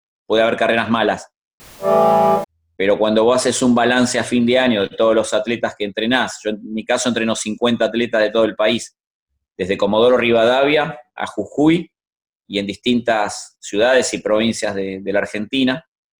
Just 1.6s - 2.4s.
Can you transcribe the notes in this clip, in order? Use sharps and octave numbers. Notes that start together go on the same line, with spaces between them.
A2 E3 G3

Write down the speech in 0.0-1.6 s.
puede haber carreras malas,